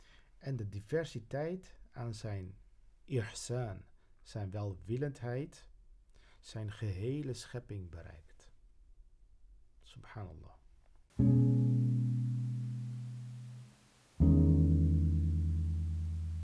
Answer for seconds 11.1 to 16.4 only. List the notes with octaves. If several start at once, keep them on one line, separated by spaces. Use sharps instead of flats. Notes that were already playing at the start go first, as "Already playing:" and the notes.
B2 G#3 C#4
E2 D#3 G#3 C#4